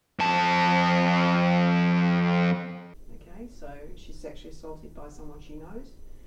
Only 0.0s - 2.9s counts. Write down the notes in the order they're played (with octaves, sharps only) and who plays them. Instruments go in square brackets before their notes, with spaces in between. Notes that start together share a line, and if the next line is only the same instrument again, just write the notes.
[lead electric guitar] F2 A5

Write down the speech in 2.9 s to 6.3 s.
okay, so she's sexually assaulted by someone she knows,